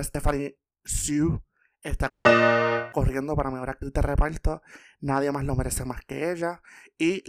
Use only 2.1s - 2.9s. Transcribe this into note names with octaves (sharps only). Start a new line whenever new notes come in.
A#2 D5 D#5 F#6 A#6 E7